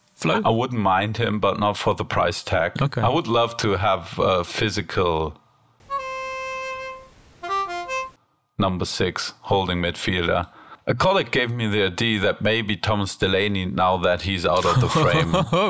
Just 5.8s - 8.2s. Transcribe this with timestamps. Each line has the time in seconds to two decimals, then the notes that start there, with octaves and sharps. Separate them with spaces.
5.90 C#5
5.98 C5
7.43 F4
7.49 G4
7.68 F4
7.87 C5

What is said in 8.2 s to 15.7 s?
number six holding midfielder. A colleague gave me the idea that maybe Thomas Delaney, now that he's out of the frame,